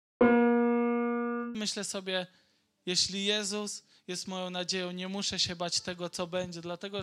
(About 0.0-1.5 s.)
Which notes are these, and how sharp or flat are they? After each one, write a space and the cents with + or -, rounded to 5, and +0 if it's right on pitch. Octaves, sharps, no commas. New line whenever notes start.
A#3 +35